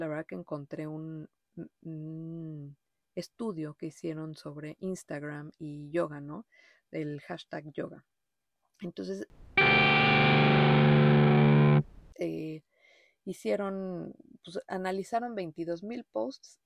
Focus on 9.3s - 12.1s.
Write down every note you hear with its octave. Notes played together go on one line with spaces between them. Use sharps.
D2 G4